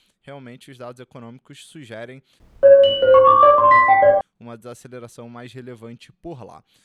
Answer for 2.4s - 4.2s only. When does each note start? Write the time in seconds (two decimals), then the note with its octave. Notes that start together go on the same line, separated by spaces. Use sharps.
2.63 C#5
2.84 F#7
3.02 C5
3.14 C#6
3.27 D6
3.43 D5
3.58 C6
3.71 B6
3.88 G5
4.02 D5